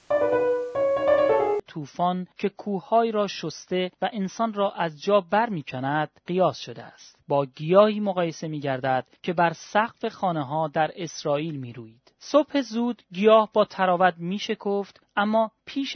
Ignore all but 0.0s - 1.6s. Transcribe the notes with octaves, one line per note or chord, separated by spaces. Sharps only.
D5
B4
B4
C#5
C#5
D5
C#5
A4
G#4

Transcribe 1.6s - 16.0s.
طوفان که کوههای را شسته و انسان را از جا بر می کند قیاس شده است. با گیاهی مقایسه می گردد که بر سقف خانه ها در اسرائیل می روید. صبح زود گیاه با تراوت می شکفت اما پیش